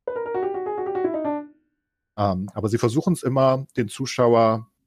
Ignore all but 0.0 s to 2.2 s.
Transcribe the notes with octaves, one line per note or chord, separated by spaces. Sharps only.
B4
A#4
A#4
F#4
G4
F#4
G#4
F#4
G4
F#4
E4
D#4
D4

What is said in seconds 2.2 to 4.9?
Ähm, aber sie versuchen es immer, den Zuschauer